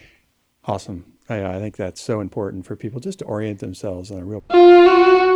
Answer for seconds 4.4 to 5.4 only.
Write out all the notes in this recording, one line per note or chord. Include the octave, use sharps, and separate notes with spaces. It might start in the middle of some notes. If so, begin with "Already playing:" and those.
F4
F#4